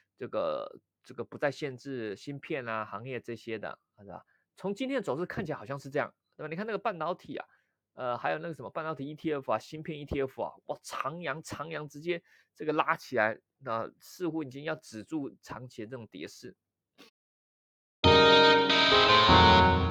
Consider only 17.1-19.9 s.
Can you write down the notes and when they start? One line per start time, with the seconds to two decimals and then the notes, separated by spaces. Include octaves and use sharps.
18.04 F#2 C#3 G3 D#4 A#4 D#5
18.70 D#4 E4
18.92 C4 G#4
19.09 A2 C5
19.28 D#1 F2 D#3 F#3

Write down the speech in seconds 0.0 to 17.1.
这个这个不再限制芯片啊行业这些的，是吧？从今天的走势看起来好像是这样，对吧？你看那个半导体啊，呃，还有那个什么半导体 ETF 啊，芯片 ETF 啊，哇，长阳长阳直接 这个拉起来，那似乎已经要止住长期的这种跌势，